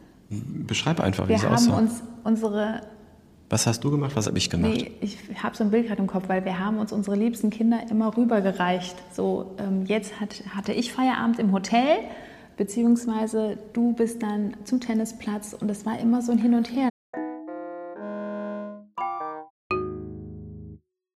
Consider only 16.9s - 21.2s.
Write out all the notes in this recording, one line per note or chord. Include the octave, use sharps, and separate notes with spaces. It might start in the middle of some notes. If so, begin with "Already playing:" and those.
B3 D#4 E5
F3
E2 G#3
F4 G5 B5 D6
D#3
D#2 G#2 F#4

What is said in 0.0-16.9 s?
Beschreib einfach, wie es aussah. Wir haben uns unsere was hast du gemacht? Was habe ich gemacht? Nee, ich habe so ein Bild gerade im Kopf, weil wir haben uns unsere liebsten Kinder immer rübergereicht. So, ähm, jetzt hat, hatte ich Feierabend im Hotel, beziehungsweise du bist dann zum Tennisplatz und es war immer so ein Hin und Her